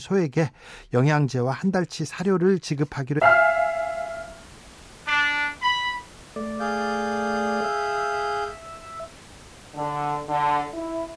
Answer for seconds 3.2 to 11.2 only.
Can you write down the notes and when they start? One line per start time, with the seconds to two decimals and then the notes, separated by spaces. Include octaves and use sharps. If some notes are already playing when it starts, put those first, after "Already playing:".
3.21 E5 F5 G#5 F6
5.07 D4
5.62 B5
6.36 A3 D5
6.60 G#4 F5 G6
7.64 E5
9.75 D3
10.28 D3
10.74 E4